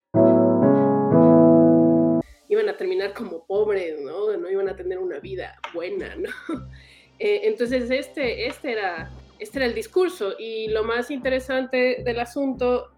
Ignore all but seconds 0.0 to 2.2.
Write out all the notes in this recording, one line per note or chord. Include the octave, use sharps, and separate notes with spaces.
A2 F#3 B3 E4
C#3 G#3 C#4
A2 E3 B3 E4 B4